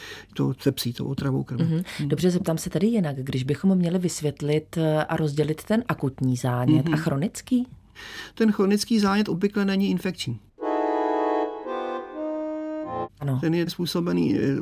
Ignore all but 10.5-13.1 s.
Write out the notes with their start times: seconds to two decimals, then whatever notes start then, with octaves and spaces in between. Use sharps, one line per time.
10.60 D#4 E4 F#4 G#4 A4 B4
11.65 B3 F4 G4 C5
12.12 D#4
12.83 F2 A#2 F3 C4 F4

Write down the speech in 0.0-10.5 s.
to sepsí, tou otravou krve. Mm-hmm. Dobře, zeptám se tady jinak, když bychom měli vysvětlit eh, a rozdělit ten akutní zánět mm-hmm. a chronický? Ten chronický zánět obvykle není infekční.